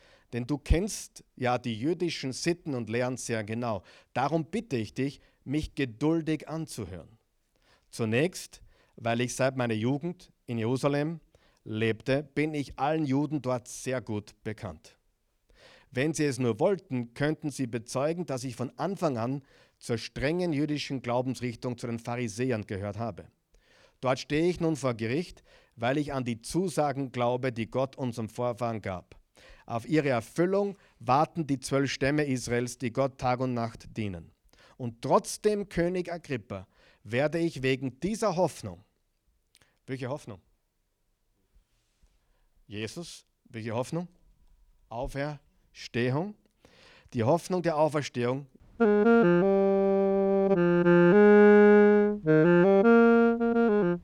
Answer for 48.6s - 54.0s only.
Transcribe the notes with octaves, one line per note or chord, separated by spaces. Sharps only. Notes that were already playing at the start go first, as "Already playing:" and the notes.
A#3
G#3
A#3
F3
G3
G3
F3
F3
G#3
D#3
F3
G3
A#3
A#3
A#3
G#3
F3